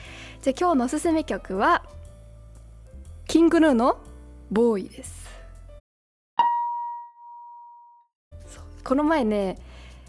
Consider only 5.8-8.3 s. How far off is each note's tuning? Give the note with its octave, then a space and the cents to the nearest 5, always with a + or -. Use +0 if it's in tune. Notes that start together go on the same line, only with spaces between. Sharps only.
A#5 +35